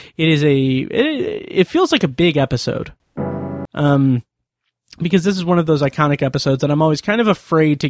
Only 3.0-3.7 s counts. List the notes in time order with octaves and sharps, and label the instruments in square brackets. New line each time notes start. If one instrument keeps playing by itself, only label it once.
[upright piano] F#2 C#3 E3 G3 B3 [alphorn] C#4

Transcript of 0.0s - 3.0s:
It is a it, it feels like a big episode.